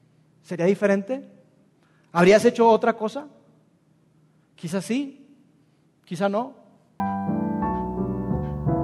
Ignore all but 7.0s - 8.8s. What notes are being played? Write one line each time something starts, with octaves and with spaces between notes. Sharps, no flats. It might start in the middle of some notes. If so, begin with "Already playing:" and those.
Already playing: G2 G5 B5
E3 A3 D4
B1 A5 C#6
B2 G3 D4
D2
C#3 E3 B3 E4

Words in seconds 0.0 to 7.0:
¿Sería diferente? ¿Habrías hecho otra cosa? Quizás sí, quizá no,